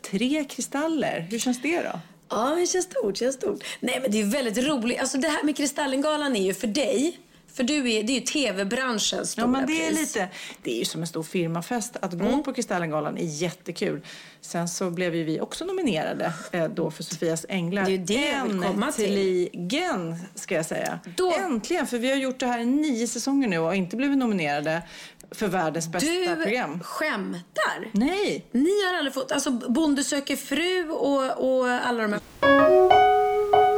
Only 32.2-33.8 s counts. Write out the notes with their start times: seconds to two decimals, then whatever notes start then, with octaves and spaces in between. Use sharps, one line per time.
32.43 C#4 C#5
32.59 D#5
32.66 F#4
32.89 G#4 F#5
33.53 F#5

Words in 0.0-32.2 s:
Tre kristaller, hur känns det då? Ja, det känns stort, känns stort. Nej, men det är väldigt roligt. Alltså det här med Kristallengalan är ju för dig. För du är, det är ju tv-branschens stora Ja, men det är pris. lite, det är ju som en stor firmafest. Att gå Mm. på Kristallengalan är jättekul. Sen så blev ju vi också nominerade eh, då för Sofias Änglar. Det är ju det jag vill komma till. Äntligen, ska jag säga. Då- Äntligen, för vi har gjort det här i nio säsonger nu och inte blivit nominerade för världens bästa Du program. skämtar. Nej! Ni har aldrig fått, alltså Bonde söker fru och, och alla de här Ja, men